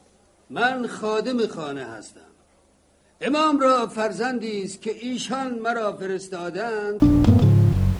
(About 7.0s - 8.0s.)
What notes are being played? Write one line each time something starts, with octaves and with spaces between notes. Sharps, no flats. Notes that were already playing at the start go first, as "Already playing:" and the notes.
E1 A#1 D4
F#2 A2 A#3 B3
G#2 C#3 F3
F#1